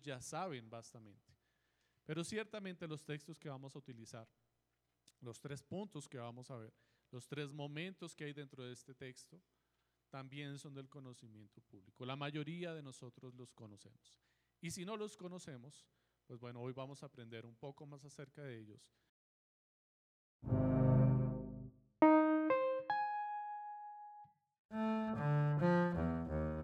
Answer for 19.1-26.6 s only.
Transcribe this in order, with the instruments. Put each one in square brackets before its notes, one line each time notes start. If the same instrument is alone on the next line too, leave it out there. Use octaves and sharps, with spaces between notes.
[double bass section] G#1 C3
[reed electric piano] D#4
C5
G#5
[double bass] A3
D3
F3
E2
D#2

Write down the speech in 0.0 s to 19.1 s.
ya saben bastante. Pero ciertamente los textos que vamos a utilizar, los tres puntos que vamos a ver, los tres momentos que hay dentro de este texto, también son del conocimiento público. La mayoría de nosotros los conocemos. Y si no los conocemos, pues bueno, hoy vamos a aprender un poco más acerca de ellos,